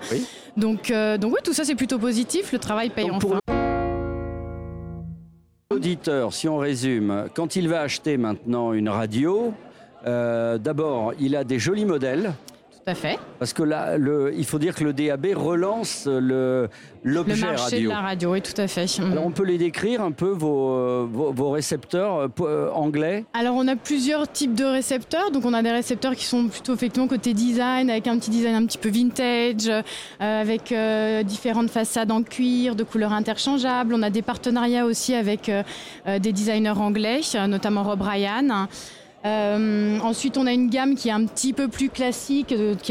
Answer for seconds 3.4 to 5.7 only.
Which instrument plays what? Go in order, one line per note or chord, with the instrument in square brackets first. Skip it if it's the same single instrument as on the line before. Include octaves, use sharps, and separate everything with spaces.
[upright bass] A1 E2 [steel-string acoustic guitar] A#3 C#4 F4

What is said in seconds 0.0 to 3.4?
Oui. Donc, euh, donc oui, tout ça c'est plutôt positif. Le travail paye Donc, Pour enfin.